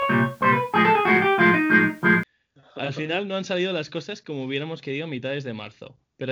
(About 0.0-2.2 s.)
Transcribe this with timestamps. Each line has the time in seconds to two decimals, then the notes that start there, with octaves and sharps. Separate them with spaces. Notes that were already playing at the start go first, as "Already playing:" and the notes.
Already playing: C#5
0.09 C2 A#2 G3
0.41 C2 A#2 G3 C5
0.53 B4
0.74 A2 F3 G#3 G#4
0.85 A4
0.95 G#4
1.05 A2 F3 G#3 F#4
1.22 G4
1.38 A2 F3 G#3 F4
1.54 D#4
1.70 A2 F3 G#3
2.03 A2 F3 G#3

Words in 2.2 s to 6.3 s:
Al final no han salido las cosas como hubiéramos querido a mitades de marzo, pero